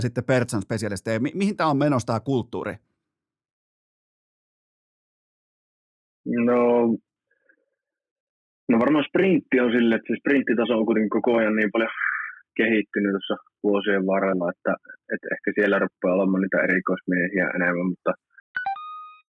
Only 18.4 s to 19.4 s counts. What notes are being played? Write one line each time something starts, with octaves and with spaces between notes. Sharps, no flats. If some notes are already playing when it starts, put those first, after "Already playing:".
F#6
G5
D#6